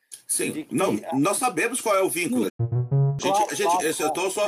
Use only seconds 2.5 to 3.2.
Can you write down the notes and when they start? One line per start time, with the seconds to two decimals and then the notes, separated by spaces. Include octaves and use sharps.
2.59 A#2
2.72 A#2
2.75 B2
2.91 C#3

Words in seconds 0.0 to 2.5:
Sim, não, nós sabemos qual é o vínculo.